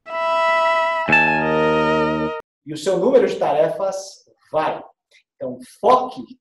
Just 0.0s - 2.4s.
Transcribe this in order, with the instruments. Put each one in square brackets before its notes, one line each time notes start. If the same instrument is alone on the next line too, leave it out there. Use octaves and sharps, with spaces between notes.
[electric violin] E5 B5
[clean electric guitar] D#2 A5 [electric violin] G#5
[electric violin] A#4 D#5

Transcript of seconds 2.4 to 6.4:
E o seu número de tarefas vai. Então, foque